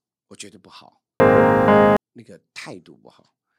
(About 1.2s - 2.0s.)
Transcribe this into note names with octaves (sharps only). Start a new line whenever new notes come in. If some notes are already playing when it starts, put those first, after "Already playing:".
Already playing: A#1 G#2 D#3 G#3 A#3 C4
A#3
G#3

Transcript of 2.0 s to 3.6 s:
那个态度不好，